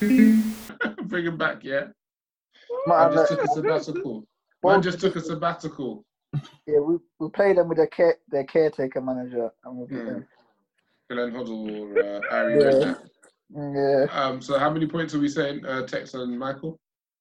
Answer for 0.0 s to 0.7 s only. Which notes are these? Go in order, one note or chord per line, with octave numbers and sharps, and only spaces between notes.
G#3
C4
A3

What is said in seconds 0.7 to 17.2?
Bring him back, yeah. Man, Man just took a sabbatical. Man just took a sabbatical. yeah, we, we played them with their care, their caretaker manager, and we beat Mm. them. Glenn Hoddle or uh, Harry Yeah. Redknapp. Yeah, Um, so how many points are we saying, uh, Tex and Michael?